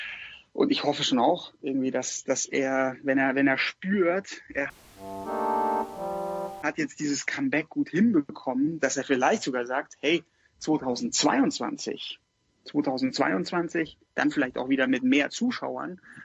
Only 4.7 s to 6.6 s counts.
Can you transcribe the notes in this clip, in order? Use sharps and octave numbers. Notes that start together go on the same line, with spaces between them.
G2
A3 A#3 D4 D#4 G4 A4
F3 G3